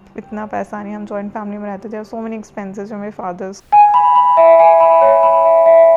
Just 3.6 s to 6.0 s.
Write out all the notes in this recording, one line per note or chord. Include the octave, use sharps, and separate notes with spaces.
G#5
B5
B5
E5
G#5
B5
C#5
B5
E5
E5